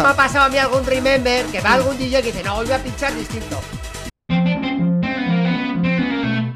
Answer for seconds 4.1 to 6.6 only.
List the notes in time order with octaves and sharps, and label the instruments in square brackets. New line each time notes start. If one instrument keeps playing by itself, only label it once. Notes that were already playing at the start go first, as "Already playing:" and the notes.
[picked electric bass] F3 [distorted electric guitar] C4
[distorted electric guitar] D4
[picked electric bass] G#3 C#4
[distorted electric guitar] C4
[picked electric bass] F3
[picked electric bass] G#3 C#4 [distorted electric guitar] C4
[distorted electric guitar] B3
[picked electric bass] F3 [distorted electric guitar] A#3
[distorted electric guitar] B3
[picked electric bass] G#3 C#4
F3
[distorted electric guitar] C4
[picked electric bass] G#3 C#4 [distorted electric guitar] B3
[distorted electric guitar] A#3
[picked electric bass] B2 [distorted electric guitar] A3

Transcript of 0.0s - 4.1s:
me ha pasado a mí algún remember que va algún DJ que dice, no, voy a pinchar distinto.